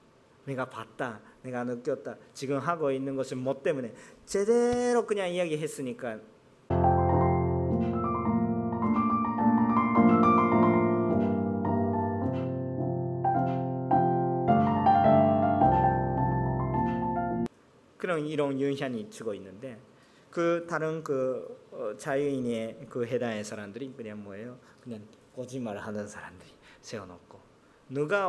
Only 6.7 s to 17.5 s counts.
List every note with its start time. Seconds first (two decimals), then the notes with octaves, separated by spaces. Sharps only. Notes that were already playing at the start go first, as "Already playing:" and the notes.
Already playing: F2 C3 F3 C4
6.84 G5
6.98 C6
7.09 F2 C3 F3 C4 A#5
7.21 C6
7.69 A2 F3 A#3
7.93 E6
8.04 D6
8.14 C6
8.25 A2 F3 A#3 A#5
8.72 A#5
8.82 A#2 A3 D4 C6
8.96 D6
9.10 D6
9.25 A#5
9.38 A#2 A3 D4 A5
9.58 A#5
9.69 D6
9.77 C6
9.95 A2 F3 A#3 D4 C6
10.09 E6
10.23 D6
10.38 C6
10.52 A2 F3 A#3 D4 A#5
10.63 C6
10.73 A#5
11.09 G2 E3 G3 A#3
11.65 G2 E3 G3 A#3 A#5
11.93 A5
12.21 C3 F3 C4
12.78 C3 F3 C4
13.24 G5
13.34 C3 F3 C4 F5
13.91 C3 F3 C4 G5
14.47 G2 D3 A3 D4 F5
14.67 A#5
14.76 A5
14.86 G5
14.94 F5
15.04 G2 D3 A3 D4 E5
15.42 F5
15.60 C2 C3 F3 C4 G5
15.72 A5
15.84 G5
16.17 C2 C3 F3 C4 A5
16.31 A5
16.46 A#5
16.60 C6
16.74 A#2 F3 C4 A5
17.02 A5
17.16 F5
17.31 A#2 F3